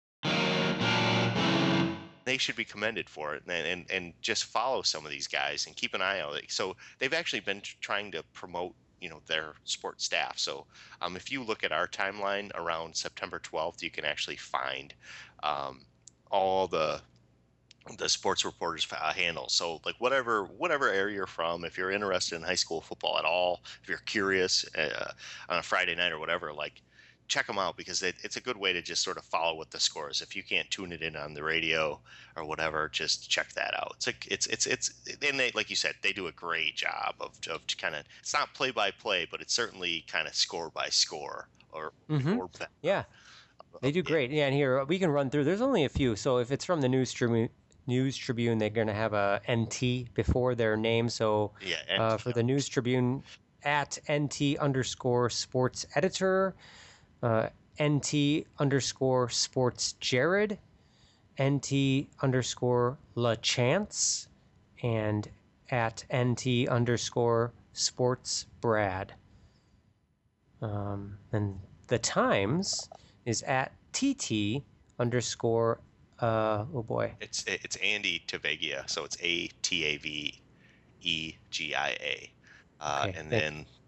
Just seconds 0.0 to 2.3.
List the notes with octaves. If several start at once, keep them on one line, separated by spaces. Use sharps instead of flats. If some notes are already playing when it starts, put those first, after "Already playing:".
D#3 F#3 A#3
A#2 F#3 A#3 D4
F#2 C#3 E3 A3 C4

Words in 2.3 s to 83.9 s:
they should be commended for it and, and and just follow some of these guys and keep an eye out so they've actually been trying to promote you know their sports staff so um, if you look at our timeline around september 12th you can actually find um, all the the sports reporters handle. so like whatever whatever area you're from if you're interested in high school football at all if you're curious uh, on a friday night or whatever like check them out because it, it's a good way to just sort of follow what the score is. If you can't tune it in on the radio or whatever, just check that out. It's like it's it's it's and they like you said they do a great job of of kind of it's not play by play, but it's certainly kind of score by score or Mhm. or yeah they do great. Yeah, and here we can run through. There's only a few, so if it's from the News News Tribune, they're going to have a NT before their name. So yeah. Uh, for the News Tribune at NT underscore sports editor, uh, NT underscore sports Jared, NT underscore La Chance, and at NT underscore sports Brad. Um, and the Times is at TT underscore, uh, oh boy, it's it's Andy Tavegia, so it's A T A V E G I A, uh, Okay, and then